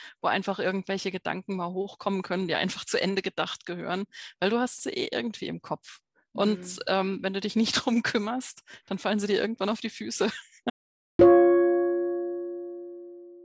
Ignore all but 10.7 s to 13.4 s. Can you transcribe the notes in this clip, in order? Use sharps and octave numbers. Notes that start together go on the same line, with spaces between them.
F4 C#5